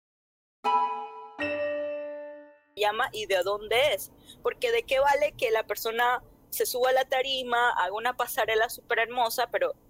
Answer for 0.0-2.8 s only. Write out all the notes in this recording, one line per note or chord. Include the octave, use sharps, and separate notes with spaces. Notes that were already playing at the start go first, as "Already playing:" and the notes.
A4 G#5 B5
D4 A#6 E7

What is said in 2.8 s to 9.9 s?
llama y de dónde es. Porque de qué vale que la persona se suba a la tarima, haga una pasarela súper hermosa, pero